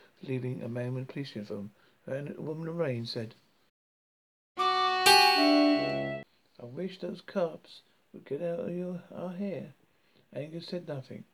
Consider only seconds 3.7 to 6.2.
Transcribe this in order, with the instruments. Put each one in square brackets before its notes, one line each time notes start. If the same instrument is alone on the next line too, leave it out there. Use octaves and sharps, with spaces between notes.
[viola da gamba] F#4 [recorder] D6
[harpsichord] G4 [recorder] G#5
[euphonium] D4 [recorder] E5
[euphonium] C#2